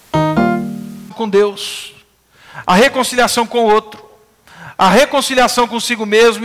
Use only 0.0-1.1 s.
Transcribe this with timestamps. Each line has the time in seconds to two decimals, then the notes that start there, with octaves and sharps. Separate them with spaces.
0.14 D#3 D#4
0.37 G3 A#3 F4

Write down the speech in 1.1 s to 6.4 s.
com Deus, a reconciliação com o outro, a reconciliação consigo mesmo